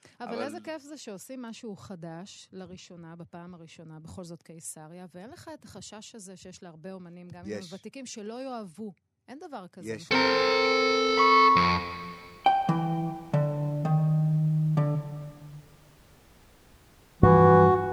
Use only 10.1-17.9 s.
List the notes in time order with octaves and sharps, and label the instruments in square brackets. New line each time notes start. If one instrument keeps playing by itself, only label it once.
[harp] C4 A#4 [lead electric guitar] A4 A#5
[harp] D7
B5 C#6
[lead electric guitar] F2
[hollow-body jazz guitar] G5
E3
D3
D#3
D3
[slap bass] G2 F3 [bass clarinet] E3 [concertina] F#4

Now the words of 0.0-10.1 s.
אבל איזה כיף זה שעושים משהו חדש לראשונה, בפעם הראשונה, בכל זאת קיסריה, ואין לך את החשש הזה שיש להרבה אומנים, גם אם הם. ותיקים, שלא יאהבו. אין דבר כזה, יש.